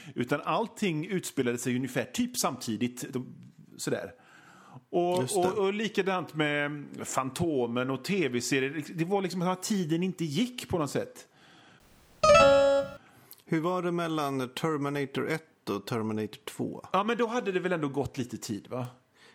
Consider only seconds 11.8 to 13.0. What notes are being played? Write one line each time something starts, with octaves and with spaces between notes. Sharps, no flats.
D#5
D5
E5
C#4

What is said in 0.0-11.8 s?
utan allting utspelade sig ungefär typ samtidigt. De, sådär. Och, och, och likadant med Fantomen och tv-serier. Det var liksom att tiden inte gick på något sätt.